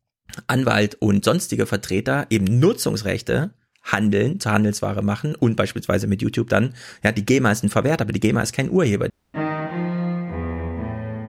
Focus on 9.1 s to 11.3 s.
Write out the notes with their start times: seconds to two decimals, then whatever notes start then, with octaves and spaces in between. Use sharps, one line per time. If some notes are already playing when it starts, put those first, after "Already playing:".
9.33 D#3
9.66 F3
10.27 E2
10.77 A2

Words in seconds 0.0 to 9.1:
Anwalt und sonstige Vertreter eben Nutzungsrechte handeln, zur Handelsware machen und beispielsweise mit YouTube dann, ja, die GEMA ist ein Verwerter, aber die GEMA ist kein Urheber.